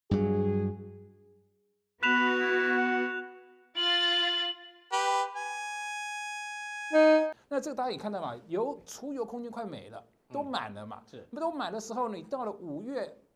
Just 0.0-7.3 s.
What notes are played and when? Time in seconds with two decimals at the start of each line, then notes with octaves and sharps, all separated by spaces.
0.11 G2 F#3 G#4
2.03 B3 F#4 B5 F#6 E7 F7
2.39 E4
2.77 F#5
3.76 F4 A6 F#7
4.92 G4 B4
5.36 G#5
6.93 D#4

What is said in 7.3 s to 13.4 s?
那这个大家也看到嘛，油储油空间快没了，都满了嘛。是，那都满的时候呢，你到了五月